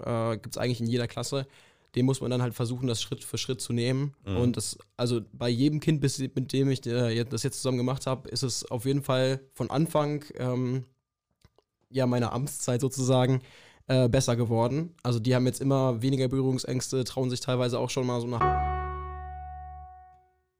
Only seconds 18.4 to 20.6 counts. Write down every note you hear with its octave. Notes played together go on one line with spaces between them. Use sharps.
D2 F#4 C#6